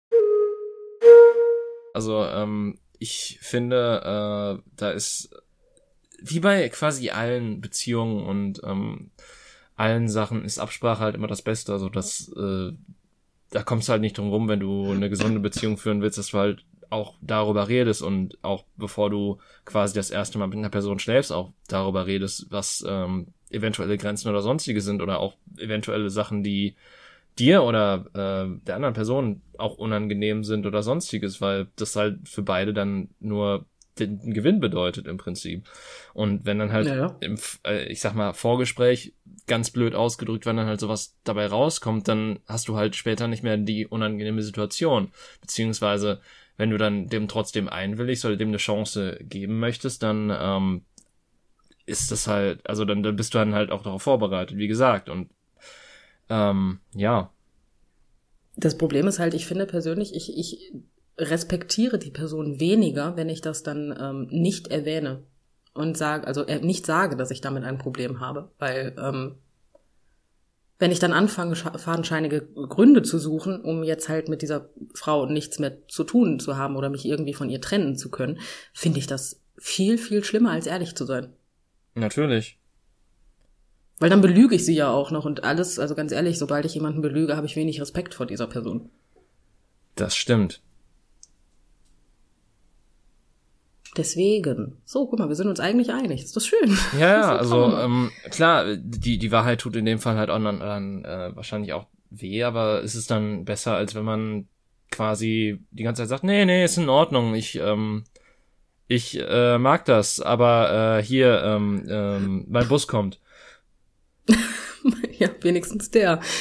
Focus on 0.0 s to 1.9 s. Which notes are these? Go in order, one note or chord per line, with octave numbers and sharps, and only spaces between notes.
A#4
G#4
A#4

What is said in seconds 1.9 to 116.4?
Also ähm, ich finde, äh, da ist wie bei quasi allen Beziehungen und ähm, allen Sachen ist Absprache halt immer das Beste. Also das, äh, da kommst du halt nicht drum rum, wenn du eine gesunde Beziehung führen willst, dass du halt auch darüber redest und auch bevor du quasi das erste Mal mit einer Person schläfst, auch darüber redest, was ähm, eventuelle Grenzen oder sonstige sind oder auch eventuelle Sachen, die dir oder äh, der anderen Person auch unangenehm sind oder sonstiges, weil das halt für beide dann nur den Gewinn bedeutet im Prinzip. Und wenn dann halt, ja, Im, äh, ich sag mal, Vorgespräch, ganz blöd ausgedrückt, wenn dann halt sowas dabei rauskommt, dann hast du halt später nicht mehr die unangenehme Situation. Beziehungsweise, wenn du dann dem trotzdem einwilligst oder dem eine Chance geben möchtest, dann ähm, ist das halt, also dann, dann bist du dann halt auch darauf vorbereitet, wie gesagt. Und ähm, ja. Das Problem ist halt, ich finde persönlich, ich, ich respektiere die Person weniger, wenn ich das dann ähm, nicht erwähne und sage, also äh, nicht sage, dass ich damit ein Problem habe, weil ähm, wenn ich dann anfange, fadenscheinige Gründe zu suchen, um jetzt halt mit dieser Frau nichts mehr zu tun zu haben oder mich irgendwie von ihr trennen zu können, finde ich das viel, viel schlimmer, als ehrlich zu sein. Natürlich. Weil dann belüge ich sie ja auch noch und alles, also ganz ehrlich, sobald ich jemanden belüge, habe ich wenig Respekt vor dieser Person. Das stimmt. Deswegen. So, guck mal, wir sind uns eigentlich einig. Ist das schön? Ja, ja, also ähm, klar, die, die Wahrheit tut in dem Fall halt anderen, dann äh, wahrscheinlich auch weh, aber ist es dann besser, als wenn man quasi die ganze Zeit sagt, nee, nee, ist in Ordnung, ich, ähm, ich äh, mag das, aber äh, hier, ähm, ähm, mein Bus kommt. ja, wenigstens der.